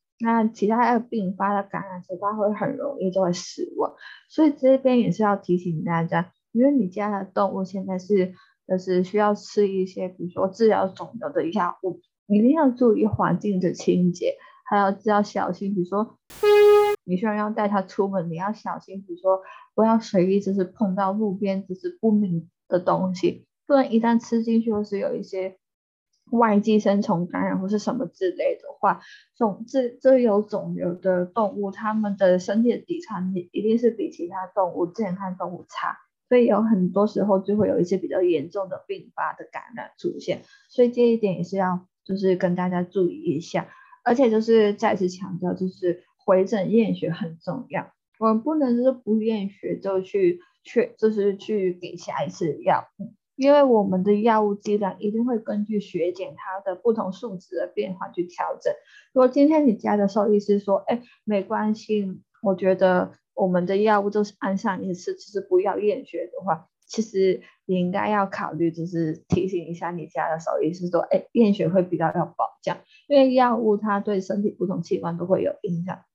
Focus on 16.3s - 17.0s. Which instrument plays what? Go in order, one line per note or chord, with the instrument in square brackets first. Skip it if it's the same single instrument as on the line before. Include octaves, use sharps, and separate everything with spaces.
[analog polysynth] G#4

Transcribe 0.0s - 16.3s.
那其他的并发的感染，它会很容易就会死亡。所以这边也是要提醒大家，因为你家的动物现在是就是需要吃一些比如说治疗肿瘤的药物，一定要注意环境的清洁，还要要小心，比如说。